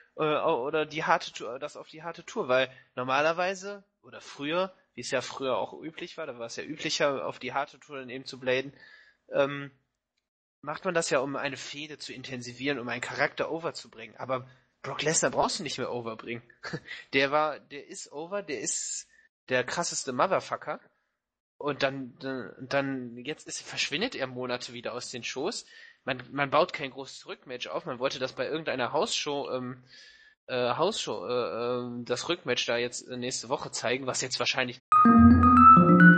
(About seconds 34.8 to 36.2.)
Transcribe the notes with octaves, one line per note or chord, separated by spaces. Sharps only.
D#6
A#3
F2
B3
D#6
E6
F3
D4
F#6